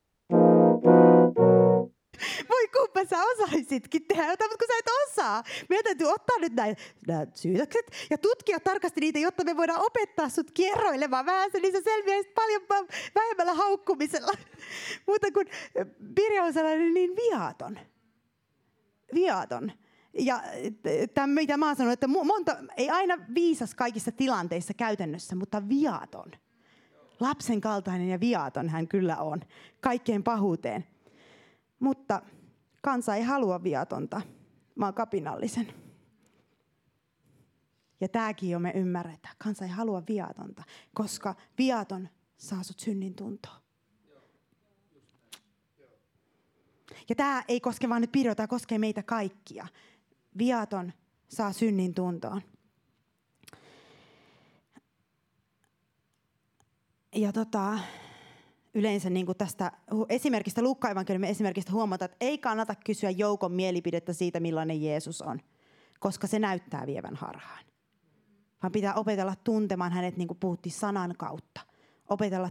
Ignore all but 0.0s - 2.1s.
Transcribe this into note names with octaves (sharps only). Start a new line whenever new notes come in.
F3 A#3 D#4 G#4 B4
F3 B3 D#4 F#4 B4
B2 F#3 B3 F#4 A#4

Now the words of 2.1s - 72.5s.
Voi kumpa sä osaisitkin tehdä jotain, mutta kun sä et osaa. Meidän täytyy ottaa nyt näin, nämä syytökset ja tutkia tarkasti niitä, jotta me voidaan opettaa sut kierroilemaan vähän, niin sä selviäisit paljon vähemmällä haukkumisella. mutta kun Pirjo on sellainen niin viaton. Viaton. Ja tämä, mitä mä oon sanonut, että monta, ei aina viisas kaikissa tilanteissa käytännössä, mutta viaton– Lapsen kaltainen ja viaton hän kyllä on, kaikkeen pahuuteen. Mutta kansa ei halua viatonta, vaan kapinallisen. Ja tämäkin jo me ymmärretään. Kansa ei halua viatonta, koska viaton saa sut synnin tuntoa. Ja tämä ei koske vain nyt Pirjo, tämä koskee meitä kaikkia. Viaton saa synnin tuntoon. Ja tota, yleensä niin kuin tästä esimerkistä, Luukka esimerkistä huomata, että ei kannata kysyä joukon mielipidettä siitä, millainen Jeesus on, koska se näyttää vievän harhaan. Vaan pitää opetella tuntemaan hänet, niin kuin puhuttiin, sanan kautta. Opetella